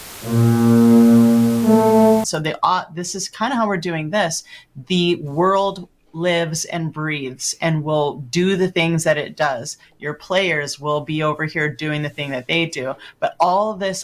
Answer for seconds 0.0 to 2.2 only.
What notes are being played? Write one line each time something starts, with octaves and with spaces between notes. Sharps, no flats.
A#2
A3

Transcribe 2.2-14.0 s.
So the uh, this is kind of how we're doing this. The world lives and breathes and will do the things that it does. Your players will be over here doing the thing that they do, but all this